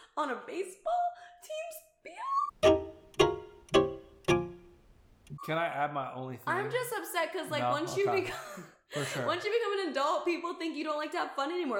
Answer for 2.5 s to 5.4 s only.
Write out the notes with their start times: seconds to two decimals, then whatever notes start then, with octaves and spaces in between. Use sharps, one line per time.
2.63 D#4 E4 G4 A4 D#5
3.20 F4 F#4 G#4 A#4 B4 F5
3.74 E4 G4 C5 C#5
4.28 F3 F4 G#5 D6